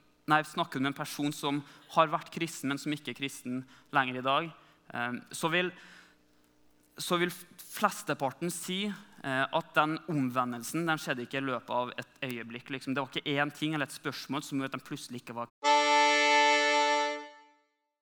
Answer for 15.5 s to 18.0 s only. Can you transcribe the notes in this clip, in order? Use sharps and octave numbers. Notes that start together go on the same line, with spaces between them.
D4 A4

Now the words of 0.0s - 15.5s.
nei, snakker du med en person som har vært kristen, men som ikke er kristen lenger i dag, så vil så vil flesteparten si eh, at den omvendelsen den skjedde ikke i løpet av et øyeblikk. Liksom. Det var ikke én ting eller et spørsmål som gjorde at de plutselig ikke var